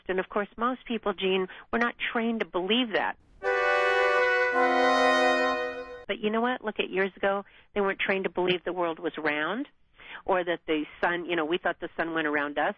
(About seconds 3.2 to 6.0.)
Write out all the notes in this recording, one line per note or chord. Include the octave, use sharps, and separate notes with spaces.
F#4 G4 B4 D5
C4 F4 D#5 F#5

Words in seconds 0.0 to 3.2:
And of course, most people, Jean, were not trained to believe that.